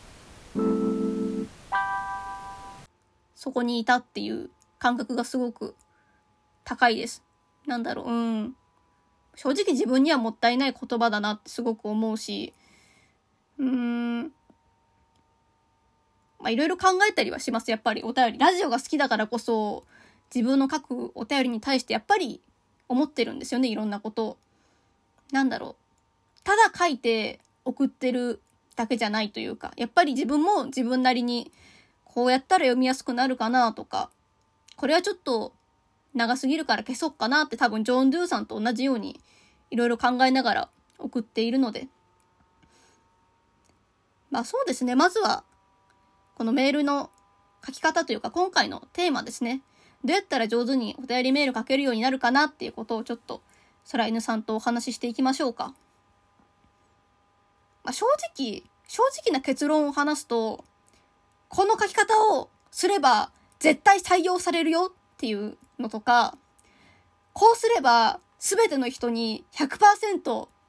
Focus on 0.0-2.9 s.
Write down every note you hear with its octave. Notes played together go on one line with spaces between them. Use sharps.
G3 A3 C4 E4 A4 E6
G5 B5 D6 G6